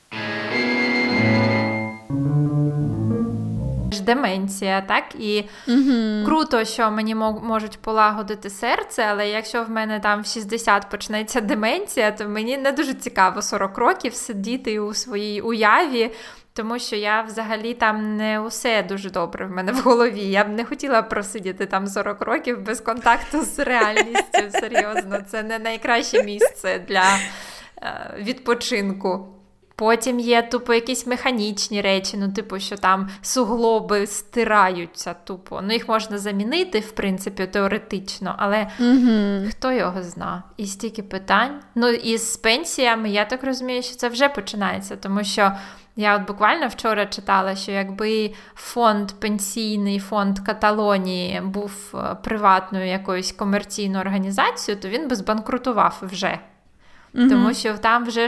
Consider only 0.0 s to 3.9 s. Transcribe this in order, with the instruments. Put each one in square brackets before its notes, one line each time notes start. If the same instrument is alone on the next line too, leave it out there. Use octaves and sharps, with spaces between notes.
[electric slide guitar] A2 G#3
[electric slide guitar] G#3 C#4 E4 [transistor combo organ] A#3 B3 F#4 [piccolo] C7
[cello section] A2
[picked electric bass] C#3
D3
D3
D3
A1
A2
A#3
A1
C2
B1